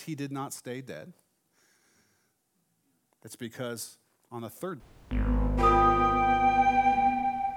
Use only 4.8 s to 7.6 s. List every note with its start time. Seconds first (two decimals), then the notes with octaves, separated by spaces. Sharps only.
5.11 G#1 B3
5.58 F4 A#4 G5 D#6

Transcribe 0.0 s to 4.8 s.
he did not stay dead. It's because on the third